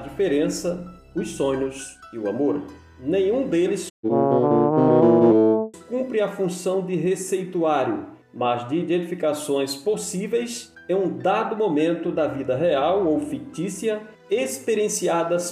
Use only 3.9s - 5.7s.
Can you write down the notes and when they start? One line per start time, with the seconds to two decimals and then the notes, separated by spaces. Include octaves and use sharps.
4.04 A2
4.09 A#2 C#3
4.30 B2
4.40 D3
4.50 A#2
4.70 D#3
4.77 C3
4.88 B2
5.01 A#2 E3
5.21 A#2
5.31 A2 A3